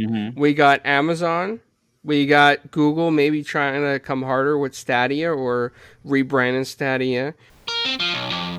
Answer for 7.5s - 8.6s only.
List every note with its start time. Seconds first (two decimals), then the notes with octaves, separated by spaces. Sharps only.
7.68 A#4
7.85 C4
8.00 F3
8.14 B1
8.32 F2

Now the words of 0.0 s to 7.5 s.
Mm-hmm. We got Amazon, we got Google, maybe trying to come harder with Stadia or rebranding Stadia.